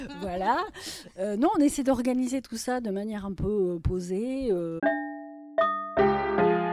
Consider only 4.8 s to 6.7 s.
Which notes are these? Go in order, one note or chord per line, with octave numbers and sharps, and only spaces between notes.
D4 E5
E5 D#6
C#2 G4 E5 G5
F3 G#3 F5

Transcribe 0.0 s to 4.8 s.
voilà. non, on essaie d'organiser tout ça de manière un peu posée,